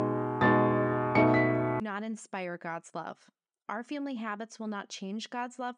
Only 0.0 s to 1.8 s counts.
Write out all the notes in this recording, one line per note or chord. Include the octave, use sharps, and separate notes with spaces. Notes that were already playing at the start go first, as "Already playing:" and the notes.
Already playing: B2 G#3 D#4
B2 G#3 D#4 A6
B2 A3 D#4 C#7
B6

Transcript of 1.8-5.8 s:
not inspire God's love. Our family habits will not change God's love